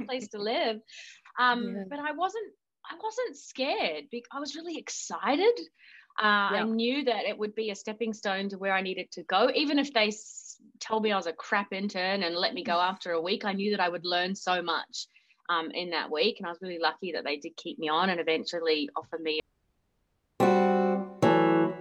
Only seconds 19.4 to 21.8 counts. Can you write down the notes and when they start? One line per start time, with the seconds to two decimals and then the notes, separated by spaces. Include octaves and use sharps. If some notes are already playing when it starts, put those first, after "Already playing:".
20.40 G3 C4 F#4
21.22 E3 F#3 A3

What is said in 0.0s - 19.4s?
a place to live. Um, yeah. But I wasn't, I wasn't scared. I was really excited. Uh, yeah. I knew that it would be a stepping stone to where I needed to go, even if they told me I was a crap intern and let me go after a week, I knew that I would learn so much um, in that week. And I was really lucky that they did keep me on and eventually offer me